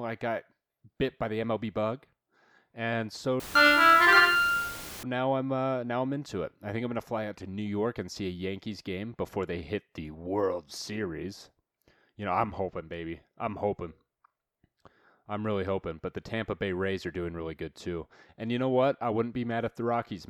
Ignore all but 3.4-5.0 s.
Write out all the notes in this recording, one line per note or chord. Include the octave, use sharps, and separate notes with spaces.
D4 F6
E4
F4
G4
F4 F6